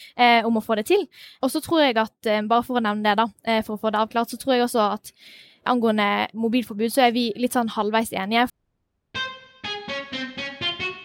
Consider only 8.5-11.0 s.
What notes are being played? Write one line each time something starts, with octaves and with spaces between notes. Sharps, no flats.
C5
G#4
C#4
C4
C#4
F4
F#4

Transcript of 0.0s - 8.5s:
eh, om å få det til. Og så tror jeg at, bare for å nevne det, da, for å få det avklart, så tror jeg også at angående mobilforbud, så er vi litt sånn halvveis enige.